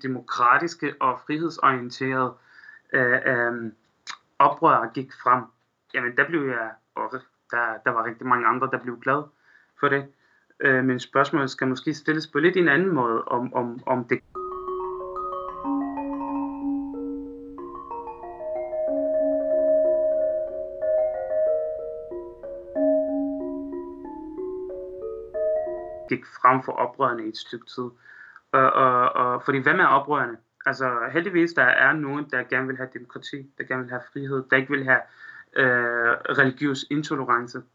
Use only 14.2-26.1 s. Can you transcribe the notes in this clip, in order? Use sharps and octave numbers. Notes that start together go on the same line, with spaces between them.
F#4 D#6
C#6
F#4 C#6
A#5
C6
C#5
D#6
C#5 C#6
C6
C#4 A#5
F5
C#5 A5
C6
A#5
C#4 A5
A#5
C#4
A#4
A#4
F4 C6
C#6
A#4 A#5
A5
F4 F5
D#5
F4 F#5
D#5
C#4 C#5
D#5
C#5
D#5
C#4 C#5
D#5
C#5
F4 D#5
C#5
D#5
C#5
F4 D#5
C#5
D#5
C#5
C5 D#5
C#5
D#5
F#4 C#5
C5 D#5
F#5
C5 F5
D#5
A#4 C#5
A#4
F4
C#5
C#4 D#5
C#4
F4
F4
D#4
F#4
C#5
A4
A4 D#5
F5
F4
F5